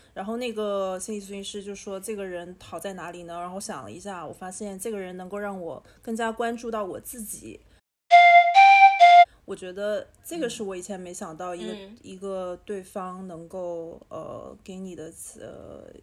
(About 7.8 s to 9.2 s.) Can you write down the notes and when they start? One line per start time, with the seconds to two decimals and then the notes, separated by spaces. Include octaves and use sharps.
8.11 F5
8.55 G5
9.00 F5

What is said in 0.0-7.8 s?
然后那个心理咨询师就说这个人好在哪里呢？然后想了一下，我发现这个人能够让我更加关注到我自己，